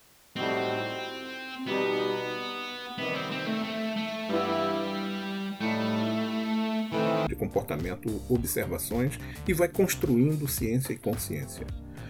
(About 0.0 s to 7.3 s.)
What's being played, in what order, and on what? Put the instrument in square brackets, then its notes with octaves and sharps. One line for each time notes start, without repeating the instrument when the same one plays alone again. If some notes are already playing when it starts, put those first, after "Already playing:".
[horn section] A2 G3 D#4 F#4 [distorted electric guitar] C4
[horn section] B2 G3 D#4 [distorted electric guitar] B3
[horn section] C3 D#3 G3 [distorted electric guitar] B3
[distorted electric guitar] C4
C4
A3
A3
A3
[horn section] G2 E3 B3 E4 [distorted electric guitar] G3
[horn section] A2 G3 D#4 [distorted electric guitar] A3
[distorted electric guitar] D#3 [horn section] E3 A3 C4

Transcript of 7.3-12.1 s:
de comportamento, observações e vai construindo ciência e consciência.